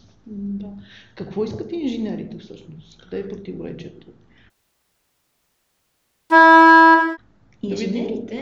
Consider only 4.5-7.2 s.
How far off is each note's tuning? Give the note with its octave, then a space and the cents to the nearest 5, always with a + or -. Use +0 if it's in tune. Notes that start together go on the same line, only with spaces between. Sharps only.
E4 -20